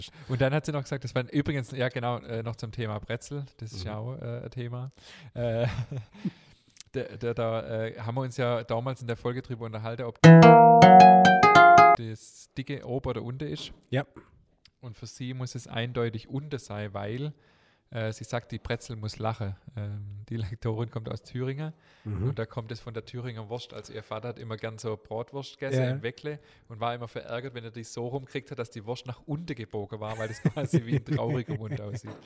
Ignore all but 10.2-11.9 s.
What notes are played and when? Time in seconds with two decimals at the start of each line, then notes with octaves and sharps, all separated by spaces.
10.24 E3
10.42 A#3
10.82 F#3
11.00 G#5
11.25 G5
11.43 G#4
11.55 F4
11.78 G#4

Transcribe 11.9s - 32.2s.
das dicke Ober oder Unter ist. Ja. Und für sie muss es eindeutig Unter sein, weil äh, sie sagt, die Brezel muss lachen. Ähm, die Lektorin kommt aus Thüringen Mhm. und da kommt es von der Thüringer Wurst. Also ihr Vater hat immer gern so Bratwurst gegessen Ja. im Weckle und war immer verärgert, wenn er die so rumkriegt hat, dass die Wurst nach unten gebogen war, weil das quasi wie ein trauriger Mund aussieht.